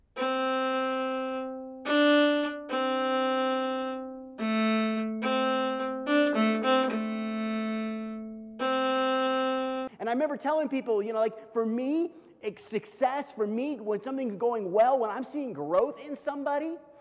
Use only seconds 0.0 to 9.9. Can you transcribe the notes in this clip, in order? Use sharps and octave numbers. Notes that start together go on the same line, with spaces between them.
C4
D4
C4
A3
C4
D4
A3
C4
A3
C4